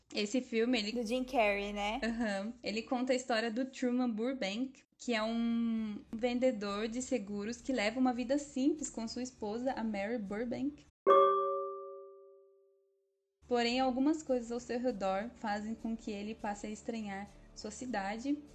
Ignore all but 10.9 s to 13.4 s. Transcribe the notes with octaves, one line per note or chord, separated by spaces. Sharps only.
G4 C#5 D6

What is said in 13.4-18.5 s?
Porém, algumas coisas ao seu redor fazem com que ele passe a estranhar sua cidade,